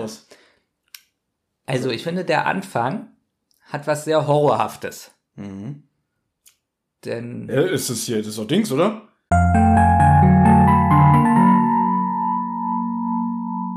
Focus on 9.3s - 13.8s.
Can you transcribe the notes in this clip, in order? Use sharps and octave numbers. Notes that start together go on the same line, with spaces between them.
F2 F5
A3 G5
F2 G#5
D3 G#5
F#3
A3 A5
A3 B5
D3 C6
A#3 B5
A5
F#3 A#5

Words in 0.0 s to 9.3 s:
aus. Also, ich finde, der Anfang hat was sehr Horrorhaftes. Mhm. Denn, Ja, ist es hier, das ist doch Dings, oder?